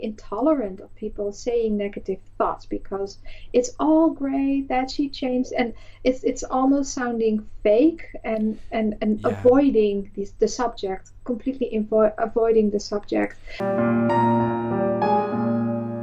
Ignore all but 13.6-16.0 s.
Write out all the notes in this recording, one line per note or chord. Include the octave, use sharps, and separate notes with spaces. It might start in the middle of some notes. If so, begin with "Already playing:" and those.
Already playing: A#2 G3
A#2
A#2 A#5
A#2
G3
G#3 G#5
A#2